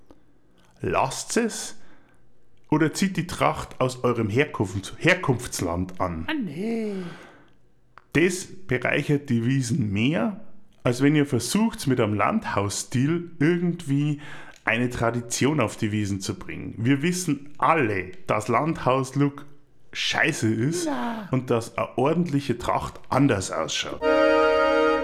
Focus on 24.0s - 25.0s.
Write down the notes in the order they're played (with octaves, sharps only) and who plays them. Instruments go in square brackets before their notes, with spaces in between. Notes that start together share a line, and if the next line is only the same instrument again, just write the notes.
[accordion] C#4 D#4 A#4 D#5 A#5